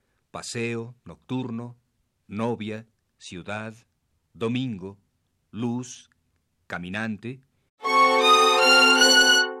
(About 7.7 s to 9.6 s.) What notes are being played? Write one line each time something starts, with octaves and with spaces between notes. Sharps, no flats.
C4 F#4 A4 C#6
D#6
F6
F#6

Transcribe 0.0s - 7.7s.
paseo, nocturno, novia, ciudad, domingo, luz, caminante,